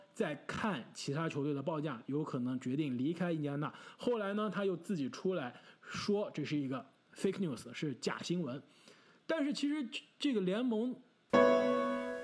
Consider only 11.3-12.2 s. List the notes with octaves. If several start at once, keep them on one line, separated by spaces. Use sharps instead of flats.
B3 C#5 E5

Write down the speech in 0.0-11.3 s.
在看其他球队的报价，有可能决定离开印第安纳。后来呢，他又自己出来说这是一个 fake news，是假新闻。但是其实这个联盟